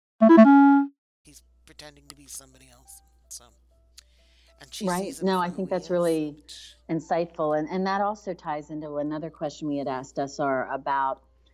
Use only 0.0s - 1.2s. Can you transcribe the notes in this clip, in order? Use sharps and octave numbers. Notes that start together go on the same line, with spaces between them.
A3
E4
A3
C#4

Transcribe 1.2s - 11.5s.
He's pretending to be somebody else. So, and she Right. No, I think that's is, really insightful. And, and that also ties into another question we had asked SR about